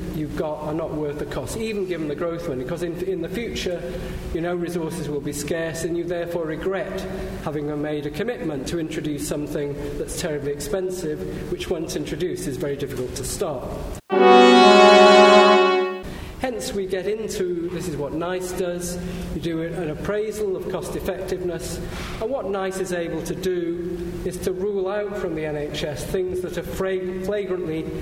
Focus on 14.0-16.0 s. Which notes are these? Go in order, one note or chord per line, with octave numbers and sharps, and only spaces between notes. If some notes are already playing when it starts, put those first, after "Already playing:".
G3 B3 C#4 F#4
G#3